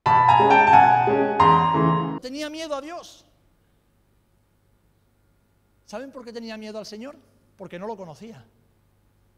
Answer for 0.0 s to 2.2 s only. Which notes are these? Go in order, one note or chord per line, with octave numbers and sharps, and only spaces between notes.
B2 A5 B5
G#5 A#5
G#3 C#4
G5 A5
A5
B2 F#5 G#5
G#3 C#4
E2 A#5 C6
C#3 E3 A3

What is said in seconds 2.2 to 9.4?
tenía miedo a Dios. ¿Saben por qué tenía miedo al Señor? Porque no lo conocía.